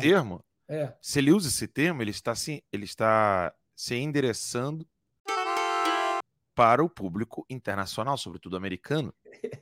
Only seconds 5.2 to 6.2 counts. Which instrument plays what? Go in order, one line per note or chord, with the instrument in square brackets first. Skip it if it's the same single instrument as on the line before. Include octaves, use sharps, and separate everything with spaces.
[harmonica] G4 [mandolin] A4
[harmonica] F#4
F4 G4
[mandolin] A4
E4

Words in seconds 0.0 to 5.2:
termo, é. se ele usa esse termo, ele está se, ele está se endereçando